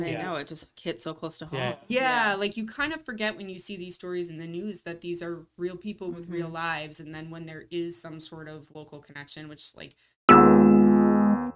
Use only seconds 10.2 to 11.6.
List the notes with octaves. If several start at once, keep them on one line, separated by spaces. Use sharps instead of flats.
D#2 G#3 B3 F4 E6